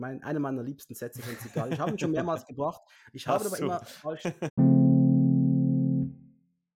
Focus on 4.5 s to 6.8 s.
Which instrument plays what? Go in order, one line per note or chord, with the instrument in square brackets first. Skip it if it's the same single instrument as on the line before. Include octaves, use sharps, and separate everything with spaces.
[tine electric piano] C#3 F3 A3 C4